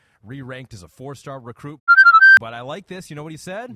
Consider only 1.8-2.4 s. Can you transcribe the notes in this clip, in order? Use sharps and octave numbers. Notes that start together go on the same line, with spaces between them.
F6
G6
F6
E6
G6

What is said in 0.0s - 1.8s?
re ranked as a four star recruit.